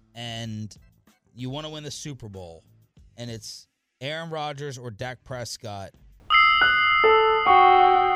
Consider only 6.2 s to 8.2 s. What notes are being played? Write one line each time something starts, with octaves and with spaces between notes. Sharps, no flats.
D#6 E6 C7
F#6
A4
F#4 G5 C#6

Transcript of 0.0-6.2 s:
and you want to win the Super Bowl, and it's Aaron Rodgers or Dak Prescott